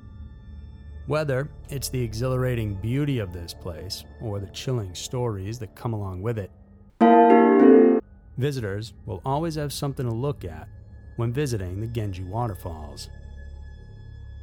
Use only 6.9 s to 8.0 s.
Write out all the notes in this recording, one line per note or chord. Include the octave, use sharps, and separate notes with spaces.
A#3 E4 A#4 F5 A5
A#3 D4 G4
C4 F4 A4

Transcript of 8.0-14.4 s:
visitors will always have something to look at when visiting the Genji waterfalls.